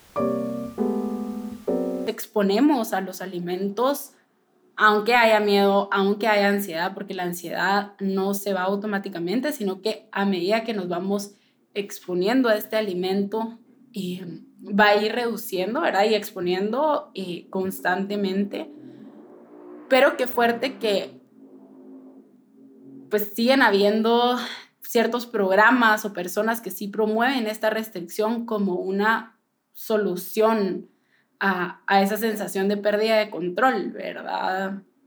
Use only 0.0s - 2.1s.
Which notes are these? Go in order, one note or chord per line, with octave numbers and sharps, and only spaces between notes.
C3 G3 A#3 C#5 D5 D6
G#3 A3 B3 G4 A4
F#3 B3 C4 G#4 A#4 D5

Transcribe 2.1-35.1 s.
exponemos a los alimentos, aunque haya miedo, aunque haya ansiedad, porque la ansiedad no se va automáticamente, sino que a medida que nos vamos exponiendo a este alimento, y va a ir reduciendo, ¿verdad? Y exponiendo eh, constantemente. Pero qué fuerte que pues siguen habiendo ciertos programas o personas que sí promueven esta restricción como una solución a, a esa sensación de pérdida de control, ¿verdad?